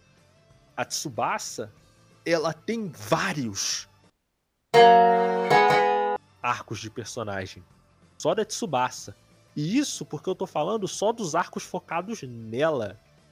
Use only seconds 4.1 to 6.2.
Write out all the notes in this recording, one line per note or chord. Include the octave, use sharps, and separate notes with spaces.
F#3 A#3
G#3 B3
G#3 B3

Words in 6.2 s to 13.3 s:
arcos de personagem. Só da Tsubasa. E isso porque eu tô falando só dos arcos focados nela.